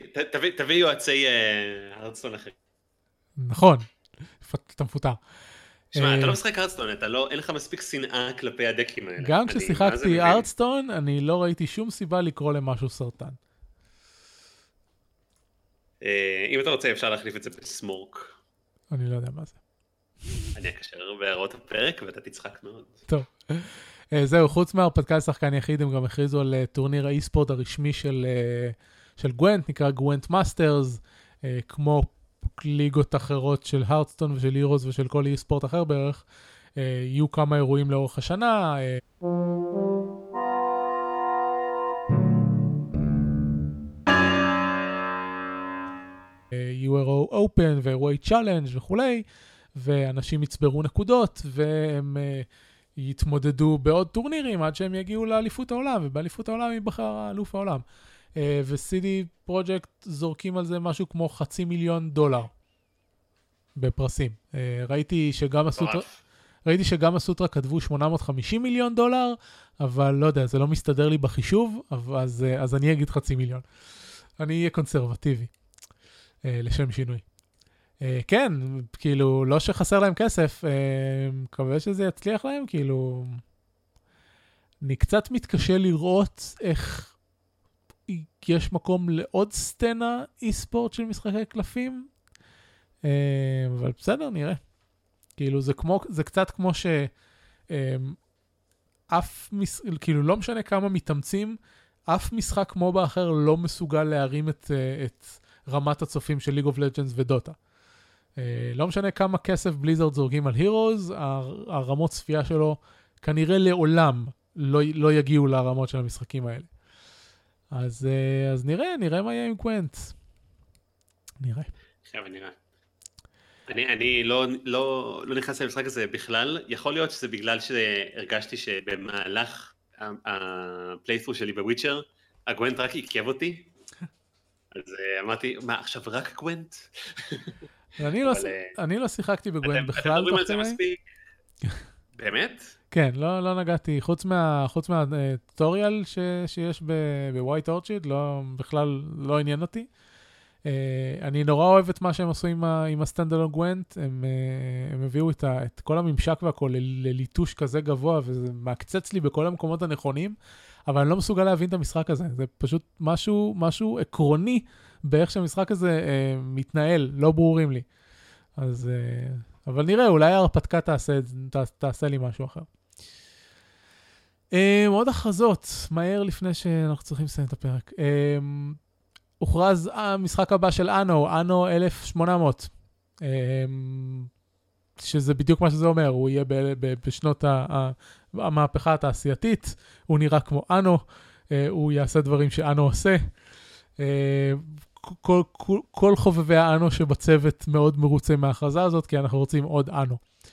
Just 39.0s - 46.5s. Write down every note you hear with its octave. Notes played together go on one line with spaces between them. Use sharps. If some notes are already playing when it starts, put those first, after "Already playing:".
F3
G3
B3 F4 A#5
A#2 D3 F#3 A3
E1 D2
F#2 D5 G#6 F7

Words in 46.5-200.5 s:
יהיו אירועי open ואירועי challenge וכולי, ואנשים יצברו נקודות, והם uh, יתמודדו בעוד טורנירים עד שהם יגיעו לאליפות העולם, ובאליפות העולם ייבחר אלוף העולם. ו-CD פרויקט זורקים על זה משהו כמו חצי מיליון דולר בפרסים. ראיתי שגם עשו... ראיתי שגם הסוטרה כתבו 850 מיליון דולר, אבל לא יודע, זה לא מסתדר לי בחישוב, אז, אה, אז אני אגיד חצי מיליון. אני אהיה קונסרבטיבי, אה, לשם שינוי. אה, כן, כאילו, לא שחסר להם כסף, אה, מקווה שזה יצליח להם, כאילו... אני קצת מתקשה לראות איך יש מקום לעוד סצנה אי-ספורט של משחקי קלפים, אה, אבל בסדר, נראה. כאילו, זה כמו, זה קצת כמו ש... אמ, אף, מש... כאילו, לא משנה כמה מתאמצים, אף משחק מובה אחר לא מסוגל להרים את, אה, את רמת הצופים של ליג אוף לג'אנס ודוטה. לא משנה כמה כסף בליזרד זורגים על הירוז, הרמות צפייה שלו כנראה לעולם לא, לא יגיעו לרמות של המשחקים האלה. אז, אה, אז נראה, נראה מה יהיה עם קוונט. נראה. עכשיו נראה. אני, אני לא, לא, לא נכנס למשחק הזה בכלל, יכול להיות שזה בגלל שהרגשתי שבמהלך הפלייסטרו שלי בוויצ'ר, הגוונט רק עיכב אותי, אז אה, אמרתי, מה עכשיו רק גוונט? אני, לא, אה, אני לא שיחקתי בגוונט בכלל. אתם מדברים על זה מספיק? באמת? כן, לא, לא נגעתי, חוץ, מה, חוץ מהטוטוריאל ש, שיש בווייט אורצ'יד, לא, בכלל לא עניין אותי. Uh, אני נורא אוהב את מה שהם עשו עם, עם הסטנדלון גוונט, הם, uh, הם הביאו את, ה, את כל הממשק והכל לליטוש כזה גבוה, וזה מעקצץ לי בכל המקומות הנכונים, אבל אני לא מסוגל להבין את המשחק הזה, זה פשוט משהו, משהו עקרוני באיך שהמשחק הזה uh, מתנהל, לא ברורים לי. אז, uh, אבל נראה, אולי ההרפתקה תעשה, תעשה לי משהו אחר. Um, עוד הכרזות, מהר לפני שאנחנו צריכים לסיים את הפרק. Um, הוכרז המשחק הבא של אנו, אנו 1800, um, שזה בדיוק מה שזה אומר, הוא יהיה בשנות המהפכה התעשייתית, הוא נראה כמו אנו, uh, הוא יעשה דברים שאנו עושה. Uh, כל, כל, כל חובבי האנו שבצוות מאוד מרוצים מההכרזה הזאת, כי אנחנו רוצים עוד אנו.